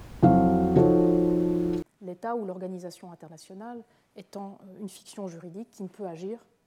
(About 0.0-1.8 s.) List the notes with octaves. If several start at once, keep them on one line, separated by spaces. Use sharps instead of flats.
F2 F#3 E4 F#4 F5
F3 D#4 F4 F#4 A4 C#5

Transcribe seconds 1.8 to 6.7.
l'État ou l'organisation internationale étant euh, une fiction juridique qui ne peut agir